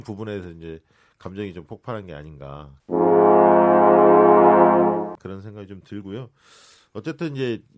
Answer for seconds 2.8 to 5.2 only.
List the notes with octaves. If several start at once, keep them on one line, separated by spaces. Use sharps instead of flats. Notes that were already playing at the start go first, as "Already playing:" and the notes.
F2 G#2